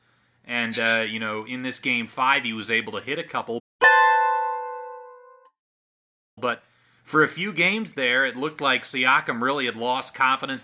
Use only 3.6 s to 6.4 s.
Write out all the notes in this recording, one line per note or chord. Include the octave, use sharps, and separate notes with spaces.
B4 C5 A5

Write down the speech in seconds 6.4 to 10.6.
but for a few games there, it looked like Siakam really had lost confidence.